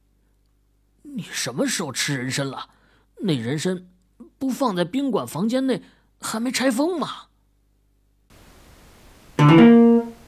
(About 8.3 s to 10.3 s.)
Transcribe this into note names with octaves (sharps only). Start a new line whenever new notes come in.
D3
E3
A#3